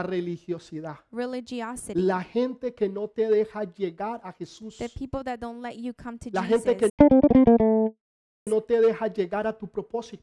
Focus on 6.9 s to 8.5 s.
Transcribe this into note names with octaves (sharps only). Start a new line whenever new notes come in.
D4
C4
D4
A#3
C4
A#3
A3